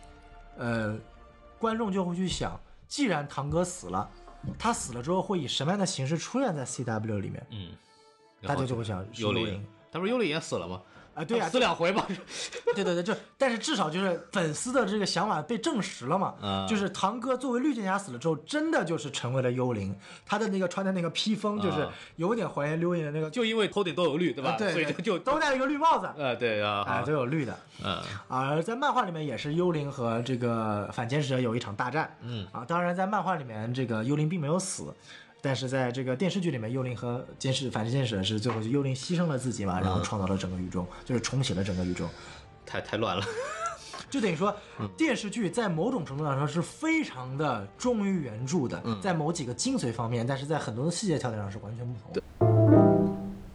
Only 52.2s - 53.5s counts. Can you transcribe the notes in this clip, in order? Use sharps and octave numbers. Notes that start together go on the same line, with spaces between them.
A2 F4
E4
D4
E3 G3 D#4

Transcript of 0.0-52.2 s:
呃，观众就会去想，既然堂哥死了，他死了之后会以什么样的形式出现在 CW 里面？嗯，大家就会想幽灵，他不是幽灵也死了吗？啊，对呀、死两回吧。对对对，就但是至少就是粉丝的这个想法被证实了嘛，嗯就是堂哥作为绿箭侠死了之后，真的就是成为了幽灵，他的那个穿的那个披风就是啊有点还原幽灵的那个，就因为头顶都有绿，对吧？啊对，对所以就就都戴了一个绿帽子，呃，对啊，都有绿的。嗯而在漫画里面也是幽灵和这个反监视者有一场大战，嗯啊，当然在漫画里面这个幽灵并没有死，但是在这个电视剧里面，幽灵和监视反监视者是最后是幽灵牺牲了自己嘛，然后创造了整个宇宙，就是重启了整个宇宙，太太乱了。就等于说电视剧在某种程度上说是非常的忠于原著的，在某几个精髓方面，但是在很多的细节条件上是完全不同的。